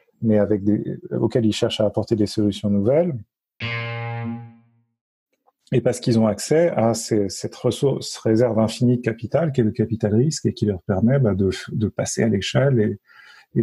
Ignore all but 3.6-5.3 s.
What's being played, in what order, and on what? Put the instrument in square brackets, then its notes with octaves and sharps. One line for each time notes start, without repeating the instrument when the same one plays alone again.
[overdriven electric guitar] A#2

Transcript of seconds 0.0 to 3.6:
mais avec des, auxquels ils cherchent à apporter des solutions nouvelles